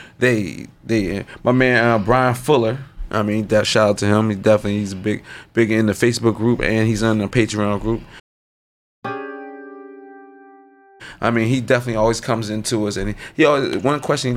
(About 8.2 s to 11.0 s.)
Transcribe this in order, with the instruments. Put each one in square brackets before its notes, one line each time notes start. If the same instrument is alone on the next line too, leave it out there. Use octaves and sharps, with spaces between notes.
[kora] C#4 D4 G#4 [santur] G4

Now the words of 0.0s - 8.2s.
they they. My man uh, Brian Fuller. I mean, that shout out to him. He definitely he's big big in the Facebook group and he's on the Patreon group.